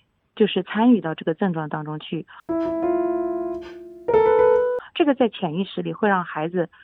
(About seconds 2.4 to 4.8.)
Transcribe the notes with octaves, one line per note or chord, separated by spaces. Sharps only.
E4
E4
F4
A#4
A4
B4
B4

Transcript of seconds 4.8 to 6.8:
这个在潜意识里会让孩子。